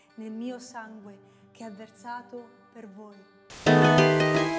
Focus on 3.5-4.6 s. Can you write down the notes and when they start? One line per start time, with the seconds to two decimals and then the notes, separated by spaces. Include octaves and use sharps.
3.66 D#3 G#3 A3 B3
3.82 A4 F#5 G#5
3.98 G4 B4 C6
4.20 D#5
4.35 E4 G#5 C6